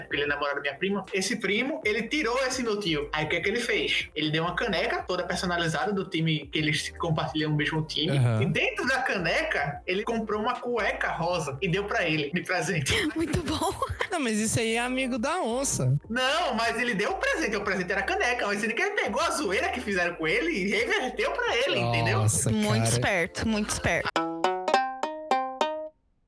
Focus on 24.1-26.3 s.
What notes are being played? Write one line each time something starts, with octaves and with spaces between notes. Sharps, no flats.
E3
F#3
D#4
C4
D#4
C4
D#4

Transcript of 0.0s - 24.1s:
Porque ele é namorado da minha prima. Esse primo, ele tirou esse meu tio. Aí, o que é que ele fez? Ele deu uma caneca toda personalizada do time que eles compartilham o mesmo time. Aham. E dentro da caneca, ele comprou uma cueca rosa e deu pra ele de presente. Muito bom. Não, mas isso aí é amigo da onça. Não, mas ele deu o presente. O presente era a caneca. Mas ele que ele pegou a zoeira que fizeram com ele e reverteu pra ele, entendeu? Nossa, muito cara. esperto, muito esperto.